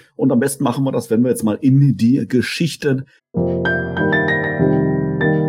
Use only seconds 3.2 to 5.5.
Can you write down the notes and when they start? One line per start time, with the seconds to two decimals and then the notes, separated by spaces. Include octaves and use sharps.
3.34 F2 C3 F3 A#3
3.65 G6
3.97 G2 D#3 G3 A#3 G6
4.13 A6
4.28 A#6
4.44 A#6
4.59 F2 C3 D#3 G3
5.20 D#3 G3 A#3 A6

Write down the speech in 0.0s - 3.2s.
Und am besten machen wir das, wenn wir jetzt mal in die Geschichte